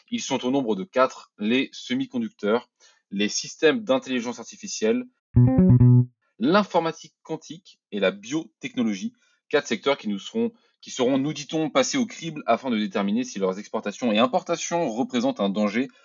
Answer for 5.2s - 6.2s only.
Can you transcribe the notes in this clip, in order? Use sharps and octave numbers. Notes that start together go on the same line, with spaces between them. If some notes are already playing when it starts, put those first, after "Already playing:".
B2
C4
F#3
B2
B2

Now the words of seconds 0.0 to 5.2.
Ils sont au nombre de quatre, les semi-conducteurs, les systèmes d'intelligence artificielle,